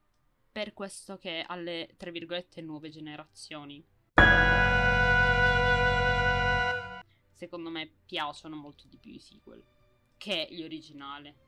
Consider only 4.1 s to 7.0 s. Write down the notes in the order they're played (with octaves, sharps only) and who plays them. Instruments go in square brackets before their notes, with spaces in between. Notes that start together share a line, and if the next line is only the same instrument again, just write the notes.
[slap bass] F#1 G#2 [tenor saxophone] B4 [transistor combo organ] F5 F#5 B5 [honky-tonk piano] G#6